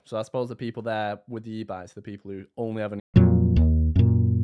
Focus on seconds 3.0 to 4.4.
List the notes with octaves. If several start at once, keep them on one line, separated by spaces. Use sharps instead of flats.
F2 A#2 F#3
D#2
F#2 A#2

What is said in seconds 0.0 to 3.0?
So I suppose the people there with the e-bikes, the people who only have an